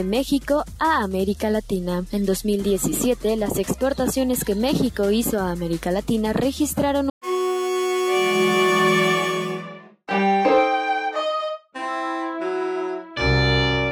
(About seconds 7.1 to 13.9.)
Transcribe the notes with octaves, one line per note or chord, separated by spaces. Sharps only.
B3 F#4 C#6
E3 F#3 G#3 D5
G3 G4 G5
D#4 A4 C5
D#5
C4 E4
F#3
C2 F#2 D5